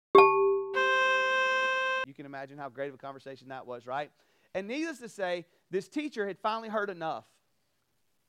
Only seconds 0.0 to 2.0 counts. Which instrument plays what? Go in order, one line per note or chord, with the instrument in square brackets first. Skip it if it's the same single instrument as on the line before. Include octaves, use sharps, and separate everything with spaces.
[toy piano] G4 A5
[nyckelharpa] C5